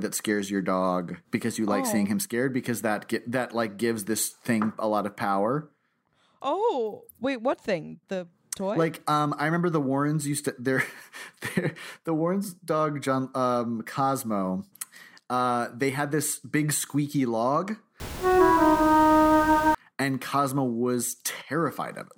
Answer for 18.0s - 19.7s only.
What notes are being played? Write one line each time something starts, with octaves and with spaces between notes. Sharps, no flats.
F#4
E4
D#4
D#4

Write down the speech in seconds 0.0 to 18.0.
that scares your dog because you like Oh. seeing him scared because that get, that like gives this thing a lot of power. Oh, wait, what thing? The toy? Like um, I remember the Warrens used to their, their the Warrens dog John um, Cosmo. Uh, they had this big squeaky log,